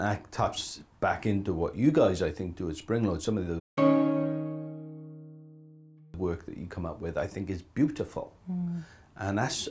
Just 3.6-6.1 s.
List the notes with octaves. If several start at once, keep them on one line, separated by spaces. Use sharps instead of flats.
D#3 C#4 C#5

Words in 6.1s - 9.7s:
work that you come up with, I think, is beautiful. Mm. And that's